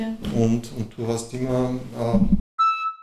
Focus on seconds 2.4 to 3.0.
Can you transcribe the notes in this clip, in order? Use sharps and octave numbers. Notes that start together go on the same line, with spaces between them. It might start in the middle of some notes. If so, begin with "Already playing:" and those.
E6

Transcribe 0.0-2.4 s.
ja. Und, und du hast immer äh,